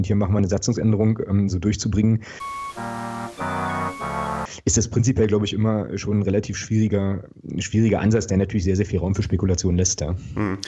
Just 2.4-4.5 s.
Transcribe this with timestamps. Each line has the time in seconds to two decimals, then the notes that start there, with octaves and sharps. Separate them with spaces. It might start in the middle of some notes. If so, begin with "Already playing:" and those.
Already playing: C#6
2.76 A#2 G3 A#3
3.38 F#2 D#3 F#3 B3 D6
3.69 C#6
4.00 D2 C#3 F3 A3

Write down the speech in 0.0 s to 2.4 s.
hier machen wir eine Satzungsänderung ähm, so durchzubringen,